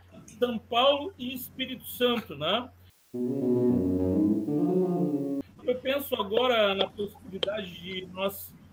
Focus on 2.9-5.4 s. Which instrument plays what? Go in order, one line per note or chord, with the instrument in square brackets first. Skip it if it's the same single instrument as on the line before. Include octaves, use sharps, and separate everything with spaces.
[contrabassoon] B2
C#3
B2
B2
F#2
F#2
F#2
G#2
A2
D3
F3
F#3
F3
D3
C#3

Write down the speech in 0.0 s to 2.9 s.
São Paulo e Espírito Santo, né?